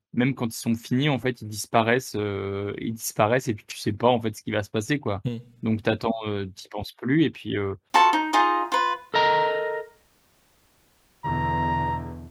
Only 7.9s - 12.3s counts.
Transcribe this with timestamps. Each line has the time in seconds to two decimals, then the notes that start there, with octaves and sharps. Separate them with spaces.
7.94 F4 F#4 A4 A5
8.13 D#4
8.33 D#4 F4 G#4 D#5
8.72 F4 B4
9.14 A4 A#4 D#5 A#5
11.25 E2 B2 D3 A#5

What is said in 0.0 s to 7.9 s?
même quand ils sont finis, en fait, ils disparaissent, ils disparaissent et puis tu sais pas en fait ce qui va se passer, quoi. Mhm. Donc t'attends, t'y penses plus et puis